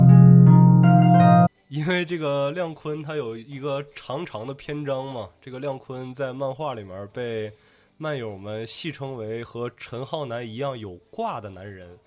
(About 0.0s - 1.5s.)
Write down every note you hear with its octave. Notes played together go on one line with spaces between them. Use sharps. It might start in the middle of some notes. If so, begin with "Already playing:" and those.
Already playing: C3 F3 C4 D#5
G#3
D#3
F3 F5
F5
C5
A#2 D#5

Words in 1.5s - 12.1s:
因为这个亮坤他有一个长长的篇章嘛。这个亮坤在漫画里面被漫友们戏称为和陈浩南一样有挂的男人。